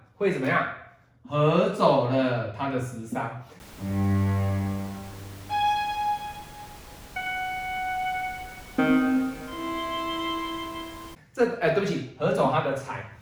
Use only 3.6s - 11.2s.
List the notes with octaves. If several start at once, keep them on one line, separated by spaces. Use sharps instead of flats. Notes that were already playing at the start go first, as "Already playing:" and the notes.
G2
G#5
F#5
D#3 C4
E4 C6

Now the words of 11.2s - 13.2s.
这哎，对不起，合走他的财。